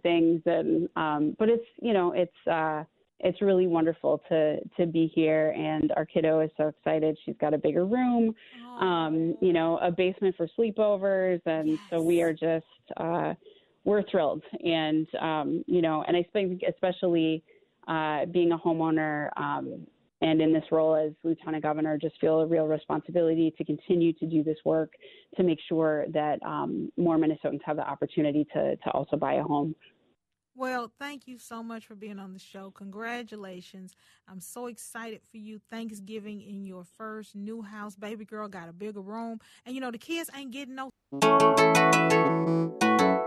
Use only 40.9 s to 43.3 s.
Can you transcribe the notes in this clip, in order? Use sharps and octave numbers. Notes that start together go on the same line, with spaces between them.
C#3
E3 A3 C#4
E3 A3
C#3
E3 E4 A4
F#4 B4
B4 E5
A4 C#5
C#3
E3
E3
A2 F#4 B4
F#2 E4 A4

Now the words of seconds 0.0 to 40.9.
things. And um, but it's you know it's uh, it's really wonderful to to be here, and our kiddo is so excited. She's got a bigger room, um, you know, a basement for sleepovers, and so we are just uh, we're thrilled. And um, you know, and I think especially uh, being a homeowner. Um, and in this role as lieutenant governor, just feel a real responsibility to continue to do this work to make sure that um, more Minnesotans have the opportunity to to also buy a home. Well, thank you so much for being on the show. Congratulations. I'm so excited for you. Thanksgiving in your first new house. Baby girl got a bigger room. And you know, the kids ain't getting no